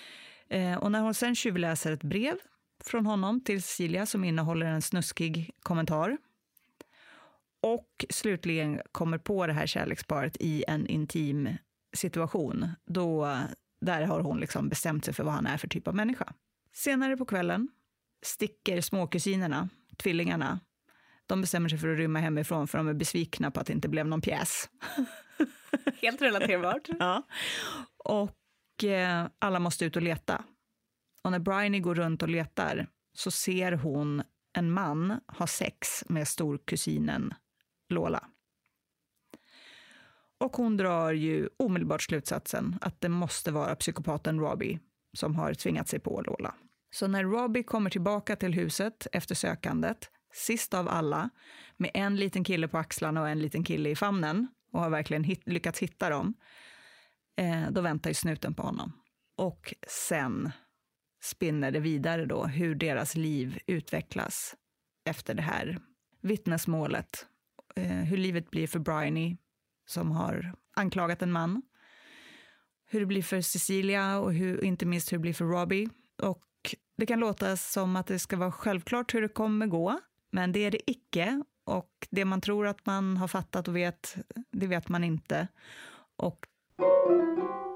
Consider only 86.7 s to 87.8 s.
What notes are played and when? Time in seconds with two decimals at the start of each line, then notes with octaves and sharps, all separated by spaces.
86.79 F#4 A#4 C5 C#5
87.05 F4 E5
87.19 E4
87.36 F#4 G4 C5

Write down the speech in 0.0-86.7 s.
Eh, och när hon sen tjuvläser ett brev från honom till Cecilia som innehåller en snuskig kommentar och slutligen kommer på det här kärleksparet i en intim situation, då där har hon liksom bestämt sig för vad han är för typ av människa. Senare på kvällen sticker småkusinerna, tvillingarna, de bestämmer sig för att rymma hemifrån för de är besvikna på att det inte blev någon pjäs. Helt relaterbart. ja. Och eh, alla måste ut och leta. Och när Bryony går runt och letar så ser hon en man ha sex med storkusinen Lola. Och hon drar ju omedelbart slutsatsen att det måste vara psykopaten Robbie som har tvingat sig på Lola. Så när Robbie kommer tillbaka till huset efter sökandet, sist av alla, med en liten kille på axlarna och en liten kille i famnen och har verkligen hit, lyckats hitta dem, eh, då väntar ju snuten på honom. Och sen spinner det vidare då hur deras liv utvecklas efter det här vittnesmålet. Eh, hur livet blir för Bryony, som har anklagat en man. Hur det blir för Cecilia och hur, inte minst hur det blir för Robbie. Och det kan låta som att det ska vara självklart hur det kommer gå, men det är det icke. Och det man tror att man har fattat och vet, det vet man inte. Och